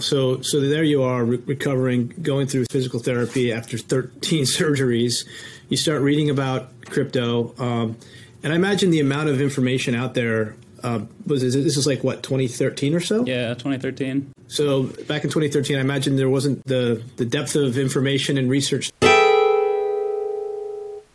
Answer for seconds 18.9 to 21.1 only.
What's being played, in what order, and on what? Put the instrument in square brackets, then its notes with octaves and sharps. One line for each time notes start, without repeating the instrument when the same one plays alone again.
[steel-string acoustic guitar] G#4 A4 B4 C5 E5 G5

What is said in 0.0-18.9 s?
So, so there you are re- recovering, going through physical therapy after 13 surgeries. You start reading about crypto. Um, and I imagine the amount of information out there uh, was this is like what 2013 or so? Yeah, 2013. So back in 2013, I imagine there wasn't the the depth of information and research